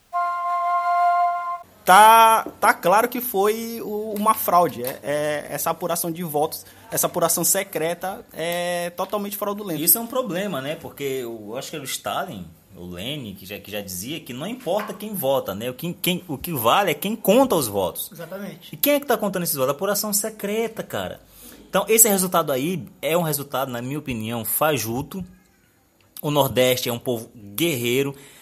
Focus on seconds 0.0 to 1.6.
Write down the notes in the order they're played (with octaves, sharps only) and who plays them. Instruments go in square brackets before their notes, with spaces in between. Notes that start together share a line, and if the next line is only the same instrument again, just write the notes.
[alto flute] F5 [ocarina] C6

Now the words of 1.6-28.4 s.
tá, tá claro que foi uma fraude. É, é, essa apuração de votos, essa apuração secreta é totalmente fraudulenta. Isso é um problema, né? Porque eu acho que era o Stalin, o Lenin, que já, que já dizia que não importa quem vota, né? O que, quem, o que vale é quem conta os votos. Exatamente. E quem é que está contando esses votos? A apuração secreta, cara. Então, esse resultado aí é um resultado, na minha opinião, fajuto. O Nordeste é um povo guerreiro,